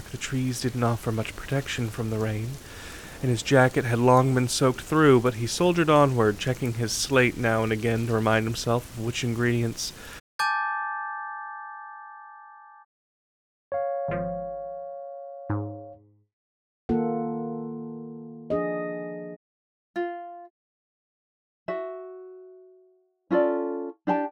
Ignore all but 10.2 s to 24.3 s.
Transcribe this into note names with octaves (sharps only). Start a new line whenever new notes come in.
G#5 A5 D6 G6 A6
C#5 F5
G#1 F3
G#2
D#3 A#3 F4 A4 F#5
F3 D4 G#4 D#5
F4
F#4 E5
C#4 F4 A4 D5
D4 G4 G5 A5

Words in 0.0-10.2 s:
The trees didn't offer much protection from the rain and his jacket had long been soaked through, but he soldiered onward, checking his slate now and again to remind himself of which ingredients